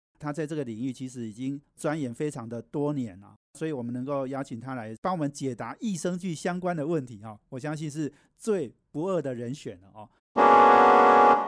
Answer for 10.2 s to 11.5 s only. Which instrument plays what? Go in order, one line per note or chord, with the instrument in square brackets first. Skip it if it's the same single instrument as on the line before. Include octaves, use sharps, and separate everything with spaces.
[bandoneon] G#3 A#3 B3 C#4 D4 F#4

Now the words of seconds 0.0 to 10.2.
他在这个领域其实已经钻研非常的多年了。所以，我们能够邀请他来帮我们解答益生菌相关的问题哈，我相信是最不二的人选了哦。